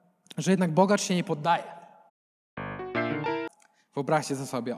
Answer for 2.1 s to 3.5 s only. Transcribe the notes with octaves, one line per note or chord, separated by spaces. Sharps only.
G1
F#4
A#2 D4 E5 G6 C7
D3 D#3
E4 A#4 A5